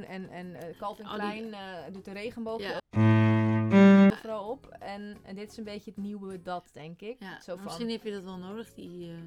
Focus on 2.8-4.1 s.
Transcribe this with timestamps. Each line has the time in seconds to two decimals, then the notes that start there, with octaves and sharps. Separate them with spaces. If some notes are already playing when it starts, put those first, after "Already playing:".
2.96 A2
3.72 G3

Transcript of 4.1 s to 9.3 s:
overal op. En, en dit is een beetje het nieuwe dat, denk ik. Zo van, misschien heb je dat wel nodig, die...